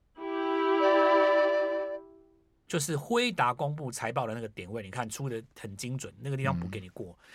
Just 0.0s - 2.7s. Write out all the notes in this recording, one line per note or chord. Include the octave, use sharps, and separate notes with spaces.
E4 G4
D5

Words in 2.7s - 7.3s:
就是辉达公布财报的那个点位，你看出的很精准，那个地方不给你过。